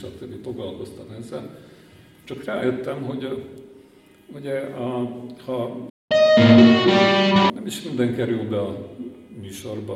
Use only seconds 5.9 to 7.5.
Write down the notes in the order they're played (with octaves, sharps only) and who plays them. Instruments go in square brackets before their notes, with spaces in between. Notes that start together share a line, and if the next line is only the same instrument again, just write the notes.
[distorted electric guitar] D#5
A2 A#3
F#4
G3
C#4 F#4